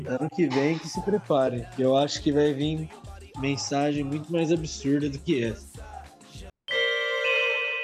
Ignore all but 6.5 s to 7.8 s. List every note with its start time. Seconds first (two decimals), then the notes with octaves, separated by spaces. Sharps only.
6.68 A#4 C5 D5 B6 G7
7.24 D#7 E7 F#7